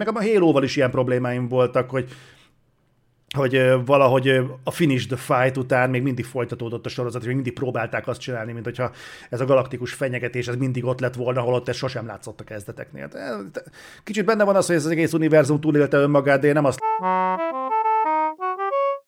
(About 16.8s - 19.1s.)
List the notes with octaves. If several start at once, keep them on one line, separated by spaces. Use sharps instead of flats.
A4
F#3
E4
C4
A4
A4
D#4
F#4
G4
C#5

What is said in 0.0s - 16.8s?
Nekem a Halo-val is ilyen problémáim voltak, hogy hogy valahogy a finish the fight után még mindig folytatódott a sorozat, és még mindig próbálták azt csinálni, mint hogyha ez a galaktikus fenyegetés ez mindig ott lett volna, holott ez sosem látszott a kezdeteknél. Kicsit benne van az, hogy ez az egész univerzum túlélte önmagát, de én nem azt